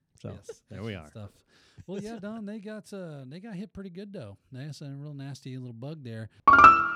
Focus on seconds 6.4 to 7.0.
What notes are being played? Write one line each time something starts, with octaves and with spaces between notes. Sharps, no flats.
C#6
F6
D6
E6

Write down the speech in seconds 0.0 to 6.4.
So Yes, there we are. Stuff. Well, yeah, Don, they got uh, they got hit pretty good though. That's a real nasty little bug there.